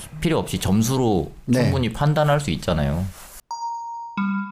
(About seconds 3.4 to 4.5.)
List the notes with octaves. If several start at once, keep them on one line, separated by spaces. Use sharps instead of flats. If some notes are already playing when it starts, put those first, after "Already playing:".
A#5
G3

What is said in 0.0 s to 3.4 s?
필요 없이 점수로 네. 충분히 판단할 수 있잖아요.